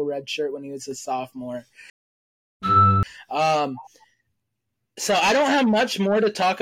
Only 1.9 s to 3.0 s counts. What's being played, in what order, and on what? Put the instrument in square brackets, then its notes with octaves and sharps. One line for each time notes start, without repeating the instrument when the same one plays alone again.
[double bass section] G2 [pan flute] E6